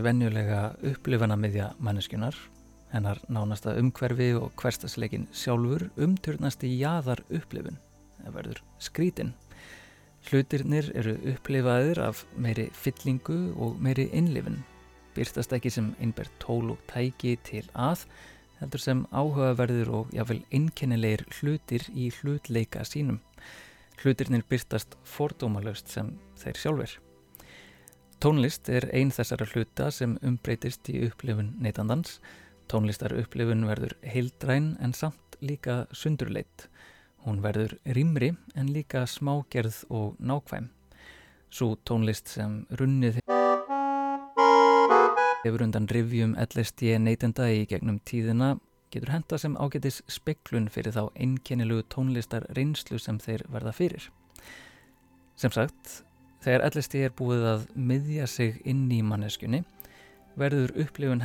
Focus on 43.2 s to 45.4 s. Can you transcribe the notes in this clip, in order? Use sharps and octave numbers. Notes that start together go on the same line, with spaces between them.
B3 G4 D5
C#4
C#4 A#4 B5 C6
A#3 F#4 G#4 A4 B4
B4 G#5